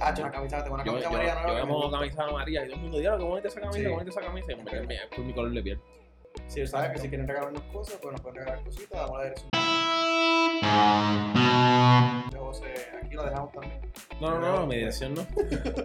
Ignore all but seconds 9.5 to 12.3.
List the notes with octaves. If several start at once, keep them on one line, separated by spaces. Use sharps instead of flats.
E4
G#2
B2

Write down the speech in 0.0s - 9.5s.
Ah, yo una camisa, tengo una camisa yo, amarilla yo nueva. me pongo camisa amarilla y todo el mundo dice, qué bonita esa camisa, Sí. qué bonita esa camisa. Y en verdad, es por mi color de piel. Si sabes que si quieren regalarnos cosas, pues nos pueden regalar cositas, damos la dirección